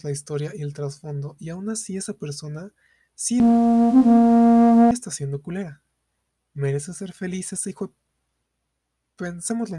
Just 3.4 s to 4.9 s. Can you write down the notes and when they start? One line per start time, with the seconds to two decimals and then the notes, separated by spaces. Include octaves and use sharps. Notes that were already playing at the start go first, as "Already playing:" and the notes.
Already playing: A#3
3.92 C4
4.04 A#3